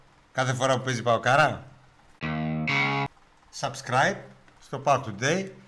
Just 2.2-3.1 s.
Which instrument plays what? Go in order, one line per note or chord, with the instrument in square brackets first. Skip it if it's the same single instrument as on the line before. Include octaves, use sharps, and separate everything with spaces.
[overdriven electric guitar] D#2
C#2 C#3